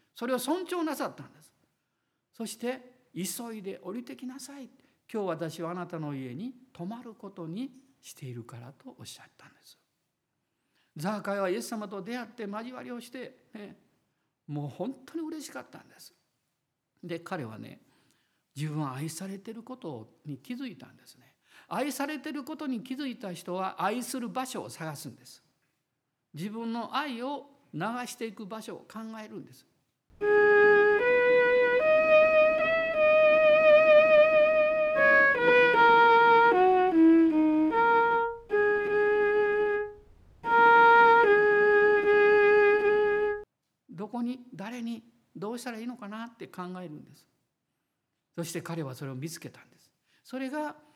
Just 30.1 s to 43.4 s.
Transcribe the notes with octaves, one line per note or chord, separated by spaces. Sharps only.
G#4
B4
D#5
E5
D#5
C#5
B4
A#4
F#4
E4
D#4
A#4
G#4
G#4
A#4
G#4
G#4
G#4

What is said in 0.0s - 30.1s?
それを尊重なさったんです。そして急いで降りてきなさい。今日私はあなたの家に泊まることにしているからとおっしゃったんです。ザーカイはイエス様と出会って交わりをして、ね、もう本当に嬉しかったんです。で彼はね自分は愛されてることに気づいたんですね。愛されてることに気づいた人は愛する場所を探すんです。自分の愛を流していく場所を考えるんです。